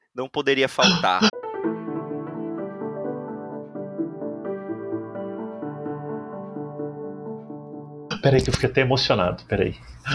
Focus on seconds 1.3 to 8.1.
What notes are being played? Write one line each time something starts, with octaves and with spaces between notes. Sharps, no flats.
B4
A4
G4
E3 A3 E4
D3
E3 E4
D3
E3 E4
A3
G3 A3 G4
D3 A3 A4
D5
D3 B3 B4
A3 A4
A3 D4
D3 G3 G4
D3 E3 E4
A3 D4
G3 G4
A2
A2
G3
A3
D3
D3
A3
G3
D3
D3
G3
A3
D3
D3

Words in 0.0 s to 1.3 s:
Não poderia faltar.